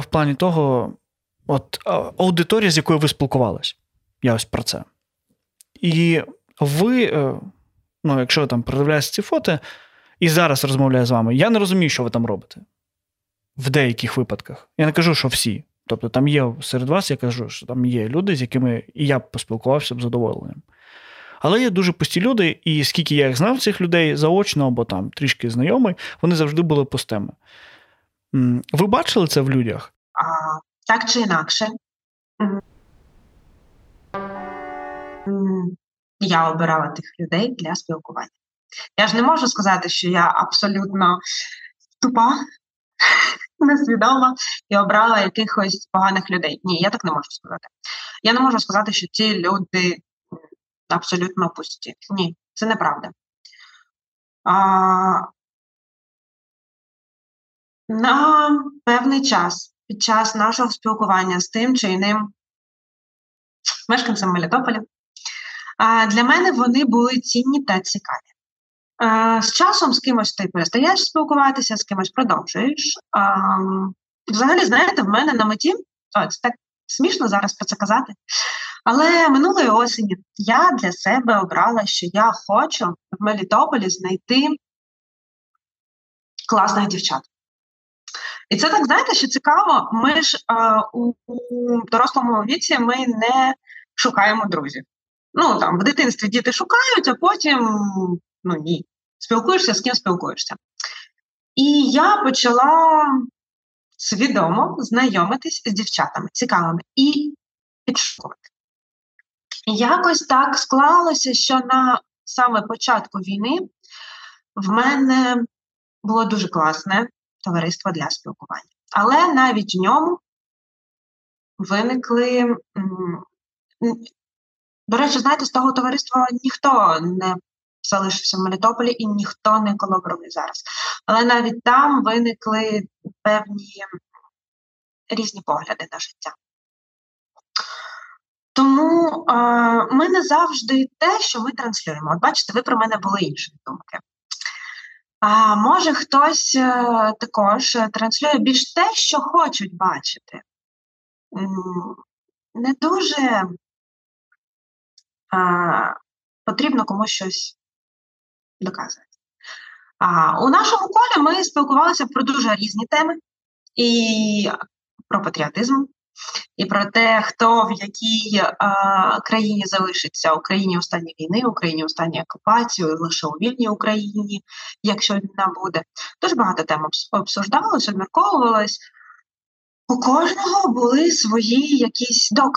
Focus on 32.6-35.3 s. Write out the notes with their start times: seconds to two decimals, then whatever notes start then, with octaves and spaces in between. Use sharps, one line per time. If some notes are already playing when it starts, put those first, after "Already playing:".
34.14 G3
34.34 D4 F#4 G#4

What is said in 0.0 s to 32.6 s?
в плані того, от аудиторія, з якою ви спілкувались. Я ось про це. І ви, е, ну, якщо там продивляєте ці фото, і зараз розмовляю з вами, я не розумію, що ви там робите. В деяких випадках. Я не кажу, що всі. Тобто там є серед вас, я кажу, що там є люди, з якими і я поспілкувався б задоволенням. Але є дуже пусті люди, і скільки я їх знав, цих людей заочно або там трішки знайомий, вони завжди були пустими. Ви бачили це в людях? А, Так чи інакше,